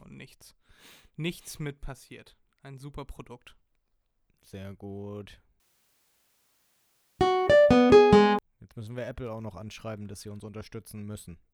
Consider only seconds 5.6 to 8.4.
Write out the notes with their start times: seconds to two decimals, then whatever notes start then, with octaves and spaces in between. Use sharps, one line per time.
7.21 F#4
7.50 D5
7.71 B3
7.92 G#4
8.13 G#3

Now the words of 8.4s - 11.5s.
Jetzt müssen wir Apple auch noch anschreiben, dass sie uns unterstützen müssen.